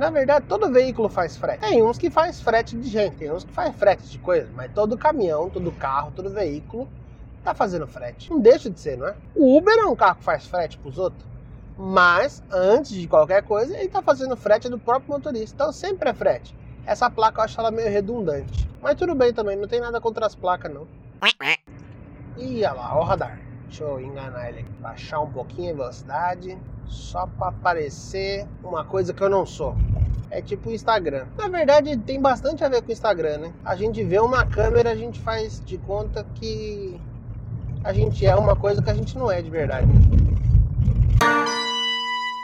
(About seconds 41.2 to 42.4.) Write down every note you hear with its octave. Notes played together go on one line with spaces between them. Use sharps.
A#3 D4
B5